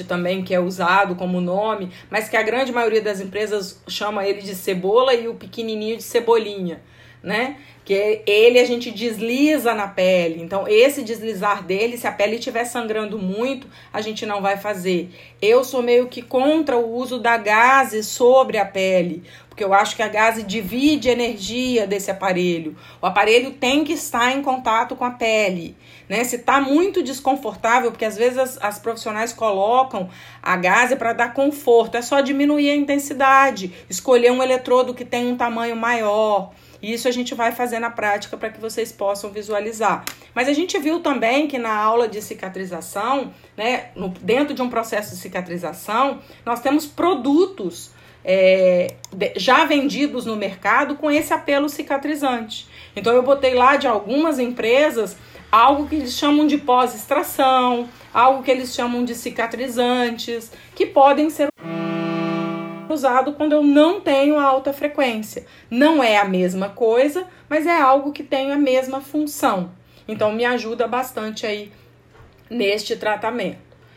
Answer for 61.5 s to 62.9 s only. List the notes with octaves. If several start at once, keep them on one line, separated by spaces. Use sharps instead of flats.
E3 G3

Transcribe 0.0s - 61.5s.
também, que é usado como nome, mas que a grande maioria das empresas chama ele de cebola e o pequenininho de cebolinha, né? que ele a gente desliza na pele. Então, esse deslizar dele, se a pele estiver sangrando muito, a gente não vai fazer. Eu sou meio que contra o uso da gase sobre a pele, porque eu acho que a gase divide energia desse aparelho. O aparelho tem que estar em contato com a pele. Né? Se está muito desconfortável, porque às vezes as, as profissionais colocam a gase para dar conforto, é só diminuir a intensidade, escolher um eletrodo que tem um tamanho maior. Isso a gente vai fazer na prática para que vocês possam visualizar. Mas a gente viu também que na aula de cicatrização, né, no, dentro de um processo de cicatrização, nós temos produtos é, já vendidos no mercado com esse apelo cicatrizante. Então eu botei lá de algumas empresas algo que eles chamam de pós-extração, algo que eles chamam de cicatrizantes, que podem ser